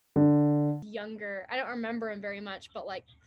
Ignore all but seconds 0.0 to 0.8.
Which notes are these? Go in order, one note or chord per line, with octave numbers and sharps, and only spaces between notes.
D3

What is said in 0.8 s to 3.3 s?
younger, I don't remember them very much, but like